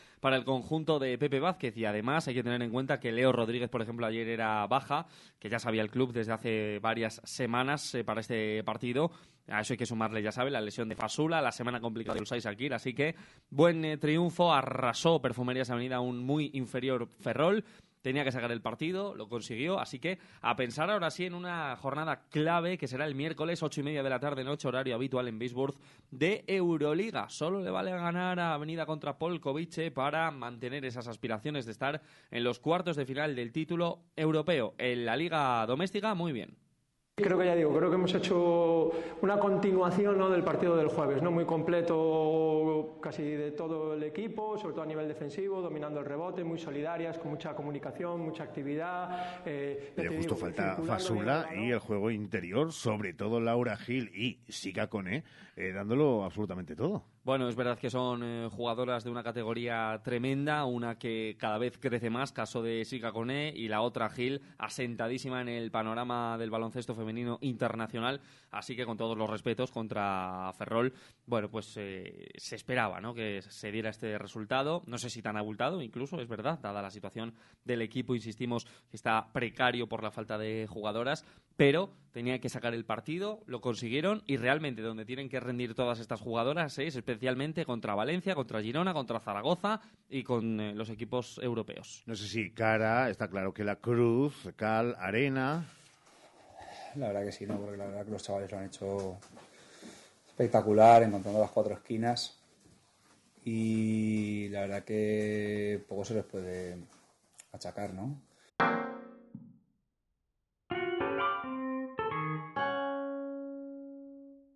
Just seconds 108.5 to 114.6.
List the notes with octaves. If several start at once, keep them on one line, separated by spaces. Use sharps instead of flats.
F#3 A#3 C4 D4
F4 F#4 F#5
C#4 G4 A4 B4
F5 G5 B5 C#6 D6
C4
A4
D#3 G#4 C#6
C#4 F#5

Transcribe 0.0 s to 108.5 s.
para el conjunto de Pepe Vázquez. Y además hay que tener en cuenta que Leo Rodríguez, por ejemplo, ayer era baja, que ya sabía el club desde hace varias semanas eh, para este partido. A eso hay que sumarle, ya sabe, la lesión de Fasula, la semana complicada de Usai Sakir. Así que buen eh, triunfo, arrasó Perfumerías Avenida un muy inferior Ferrol tenía que sacar el partido, lo consiguió, así que a pensar ahora sí en una jornada clave que será el miércoles ocho y media de la tarde, noche horario habitual en Bisburg de Euroliga. Solo le vale ganar a Avenida contra Polkovice para mantener esas aspiraciones de estar en los cuartos de final del título europeo. En la liga doméstica, muy bien. Creo que ya digo, creo que hemos hecho una continuación ¿no? del partido del jueves, ¿no? muy completo casi de todo el equipo, sobre todo a nivel defensivo, dominando el rebote, muy solidarias, con mucha comunicación, mucha actividad. Eh, justo falta Fasula y el juego interior, sobre todo Laura Gil y Sika Cone, eh, dándolo absolutamente todo. Bueno, es verdad que son eh, jugadoras de una categoría tremenda, una que cada vez crece más, caso de Sika Cone, y la otra Gil, asentadísima en el panorama del baloncesto femenino internacional, así que con todos los respetos contra Ferrol, bueno, pues eh, se esperaba ¿no? que se diera este resultado, no sé si tan abultado incluso, es verdad, dada la situación del equipo, insistimos que está precario por la falta de jugadoras, pero tenía que sacar el partido, lo consiguieron y realmente donde tienen que rendir todas estas jugadoras es especialmente contra Valencia, contra Girona, contra Zaragoza y con eh, los equipos europeos. No sé si cara, está claro que la Cruz, Cal, Arena. La verdad que sí, no, porque la verdad que los chavales lo han hecho espectacular, encontrando las cuatro esquinas y la verdad que poco se les puede achacar, ¿no?